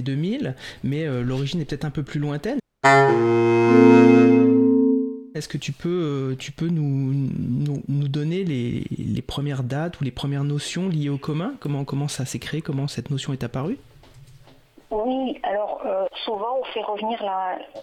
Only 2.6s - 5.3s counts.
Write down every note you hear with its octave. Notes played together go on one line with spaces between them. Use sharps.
C#3
A#2
A#3 C4 A4